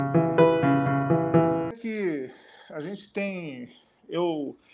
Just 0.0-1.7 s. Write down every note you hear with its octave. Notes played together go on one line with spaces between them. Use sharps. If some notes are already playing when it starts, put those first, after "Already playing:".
Already playing: C#3
E3
E3 B4
C#3
C#3
E3
E3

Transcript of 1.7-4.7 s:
que a gente tem. Eu